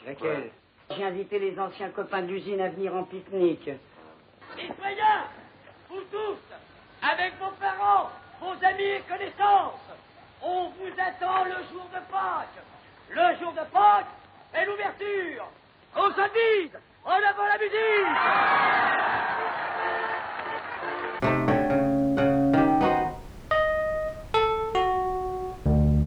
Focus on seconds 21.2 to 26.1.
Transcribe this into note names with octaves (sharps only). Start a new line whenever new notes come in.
C3 A3 D#4
D3 A3 C#5 G5
C#3
C#3 F#5
D#3 G4
B3 D#4 F#4 C5
D#5
A4
F#4
D2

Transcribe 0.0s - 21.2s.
Laquelle ouais. J'ai invité les anciens copains de l'usine à venir en pique-nique. Citoyens, vous tous, avec vos parents, vos amis et connaissances, on vous attend le jour de Pâques. Le jour de Pâques est l'ouverture on se vise En avant la musique